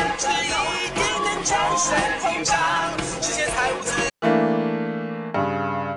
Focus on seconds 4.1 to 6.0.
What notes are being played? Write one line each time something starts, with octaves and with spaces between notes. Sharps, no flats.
E3 A3 A#3 D4
G2 C#3